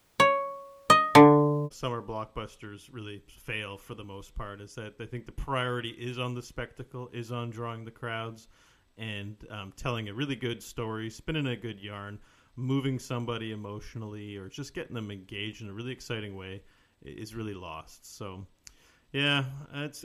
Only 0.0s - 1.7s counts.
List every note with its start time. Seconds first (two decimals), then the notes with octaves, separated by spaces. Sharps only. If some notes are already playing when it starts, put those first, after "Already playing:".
0.20 C#5
0.90 D#5
1.15 D3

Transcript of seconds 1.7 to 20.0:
summer blockbusters really fail for the most part. Is that I think the priority is on the spectacle, is on drawing the crowds, and um, telling a really good story, spinning a good yarn, moving somebody emotionally, or just getting them engaged in a really exciting way is really lost. So, yeah, it's